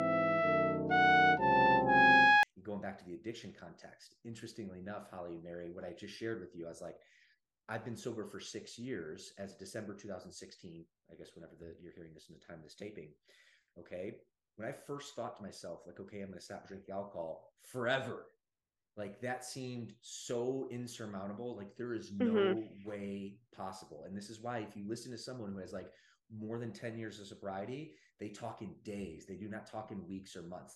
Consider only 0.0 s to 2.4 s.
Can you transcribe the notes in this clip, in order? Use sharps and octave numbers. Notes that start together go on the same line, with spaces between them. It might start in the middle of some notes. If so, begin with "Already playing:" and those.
Already playing: G#2 E3 C4 E5
F#2 D#3 A3
F#5
C#2 C3 F#3 C4 A5
G#5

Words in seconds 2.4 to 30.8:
going back to the addiction context. Interestingly enough, Holly and Mary, what I just shared with you, I was like, I've been sober for six years as December 2016, I guess, whenever the, you're hearing this in the time of this taping. Okay when I first thought to myself, like, okay, I'm going to stop drinking alcohol forever, like that seemed so insurmountable. Like there is no mm-hmm. way possible. And this is why, if you listen to someone who has like more than 10 years of sobriety, they talk in days. They do not talk in weeks or months.